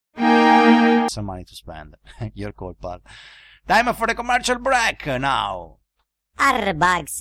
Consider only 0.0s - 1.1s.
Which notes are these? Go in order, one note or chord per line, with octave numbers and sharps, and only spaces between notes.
A#3 D#4 G5 G#5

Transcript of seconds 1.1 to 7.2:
some money to spend. your call, pal. Time for the commercial break now. Are bugs